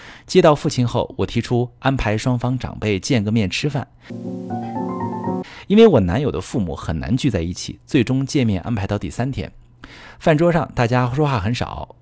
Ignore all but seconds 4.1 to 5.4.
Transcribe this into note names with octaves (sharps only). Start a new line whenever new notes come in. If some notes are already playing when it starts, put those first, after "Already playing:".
Already playing: A#2 F#3 C4
F#3 C4
A#2 F#5
G5
F#3 C4 A5
C6
A#2 A#5
A5
F#3 C4 A#5